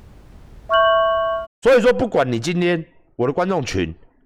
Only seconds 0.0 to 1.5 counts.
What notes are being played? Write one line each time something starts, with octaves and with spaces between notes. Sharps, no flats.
E5 C#6 F6 G6 F#7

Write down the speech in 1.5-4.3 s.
所以说，不管你今天我的观众群，